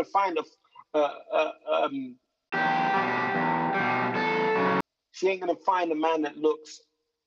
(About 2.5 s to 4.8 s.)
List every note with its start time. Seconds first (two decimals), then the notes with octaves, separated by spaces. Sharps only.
2.54 E2 G4
2.94 B2 G3
3.35 E2
3.74 G3
3.79 B2
4.14 E2 A4
4.55 C#3 F#3